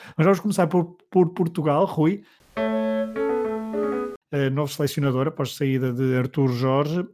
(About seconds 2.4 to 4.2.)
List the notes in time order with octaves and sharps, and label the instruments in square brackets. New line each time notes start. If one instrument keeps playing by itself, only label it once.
[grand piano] A3 [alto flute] C#5
[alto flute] C#5
[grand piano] C#4 [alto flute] A4
[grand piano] B3
A3
[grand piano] D4 [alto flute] G#4
[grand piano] C#4
B3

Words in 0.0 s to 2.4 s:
Mas vamos começar por, por Portugal, Rui,